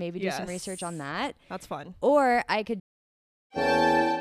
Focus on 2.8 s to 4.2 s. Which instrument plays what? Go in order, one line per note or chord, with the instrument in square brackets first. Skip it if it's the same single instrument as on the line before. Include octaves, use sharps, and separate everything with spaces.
[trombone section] E2 A#3 C#4 [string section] G5 A5